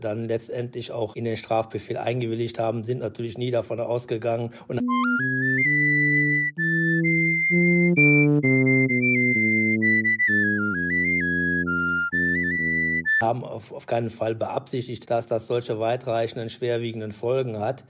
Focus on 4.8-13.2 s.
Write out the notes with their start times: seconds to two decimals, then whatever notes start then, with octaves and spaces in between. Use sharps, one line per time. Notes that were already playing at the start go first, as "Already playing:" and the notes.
Already playing: B3
4.88 C6
5.04 F6
5.19 C3 G#6
5.42 A6
5.58 C7
5.65 D3 B6
6.58 E3 A6
7.04 C7
7.51 F3
7.97 D3 D7
8.43 C3 C7
8.66 C7
8.89 B2 C7
9.02 D7
9.15 C7
9.35 A2
9.82 B6
10.04 B6
10.19 B6
10.28 G#2 A6
10.44 G#6
10.59 F6
10.74 F2 G#6
10.90 B6
11.05 C7
11.21 G#6
11.67 F6
12.12 F2 A6
12.35 B6
12.44 A6
12.51 B6
12.59 E2
13.05 A6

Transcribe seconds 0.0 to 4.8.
dann letztendlich auch in den Strafbefehl eingewilligt haben, sind natürlich nie davon ausgegangen, gegangen und